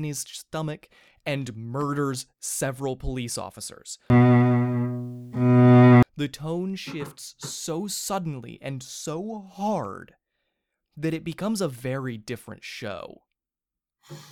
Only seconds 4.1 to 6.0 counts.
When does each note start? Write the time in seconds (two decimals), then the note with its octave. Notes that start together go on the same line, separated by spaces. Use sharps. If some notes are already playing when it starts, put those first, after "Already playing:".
Already playing: B2
5.37 B2